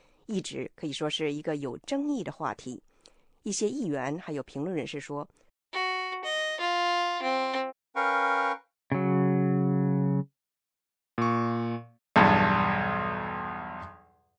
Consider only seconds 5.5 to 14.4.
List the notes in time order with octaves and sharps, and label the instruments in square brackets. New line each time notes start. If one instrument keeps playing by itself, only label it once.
[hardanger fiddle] F#4
D#5
F4
C4
[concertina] C#4 A#4 B4 F5 G5 C#6
[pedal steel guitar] C#3 F#3
[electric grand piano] A#2 C#6
[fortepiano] B1 E2 G2